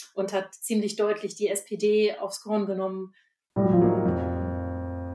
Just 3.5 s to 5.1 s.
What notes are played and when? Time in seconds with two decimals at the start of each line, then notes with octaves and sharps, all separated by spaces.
3.56 A2 G3
3.64 F#3
3.72 F3 G3
3.81 F#3 A#3 D#4
4.06 F2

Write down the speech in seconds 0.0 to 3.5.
und hat ziemlich deutlich die SPD aufs Korn genommen.